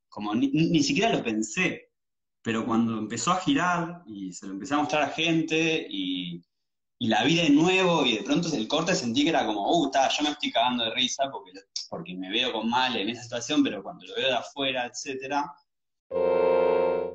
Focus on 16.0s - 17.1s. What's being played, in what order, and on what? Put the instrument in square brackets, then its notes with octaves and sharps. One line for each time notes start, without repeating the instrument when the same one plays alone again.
[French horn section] F2 F#3 A4 A#4 C5